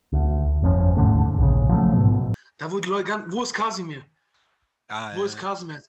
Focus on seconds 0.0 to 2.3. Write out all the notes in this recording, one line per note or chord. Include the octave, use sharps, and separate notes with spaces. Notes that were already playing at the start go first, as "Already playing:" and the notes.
D2
G1 F2 F3 C#4
D#2 G#2 D3 A3
A#1 C#3
F3 F#3 G#3 A3
G#2 B2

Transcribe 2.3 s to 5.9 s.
Da wo Leute, wo ist Casimir? Ah, Wo ja, ist Casimir?